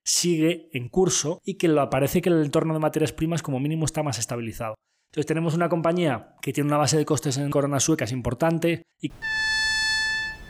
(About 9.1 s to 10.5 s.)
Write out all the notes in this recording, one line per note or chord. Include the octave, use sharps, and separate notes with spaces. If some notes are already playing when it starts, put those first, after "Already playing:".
A5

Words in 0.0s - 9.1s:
sigue en curso y que parece que el entorno de materias primas como mínimo está más estabilizado. Entonces tenemos una compañía que tiene una base de costes en coronas suecas importante y